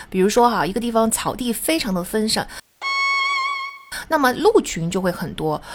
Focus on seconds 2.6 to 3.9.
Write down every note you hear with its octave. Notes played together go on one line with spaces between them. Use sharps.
C#6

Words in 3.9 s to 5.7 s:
那么鹿群就会很多。